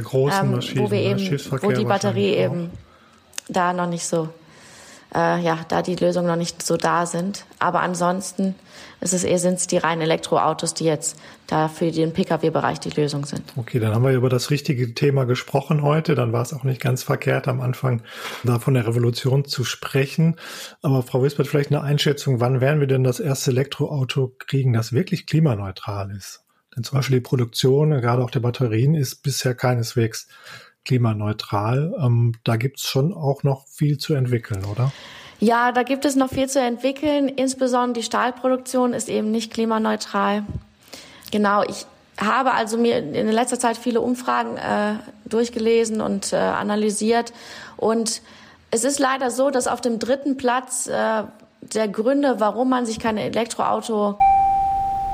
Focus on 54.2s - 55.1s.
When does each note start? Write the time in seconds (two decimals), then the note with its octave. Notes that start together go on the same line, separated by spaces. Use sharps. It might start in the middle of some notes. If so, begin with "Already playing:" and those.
Already playing: G5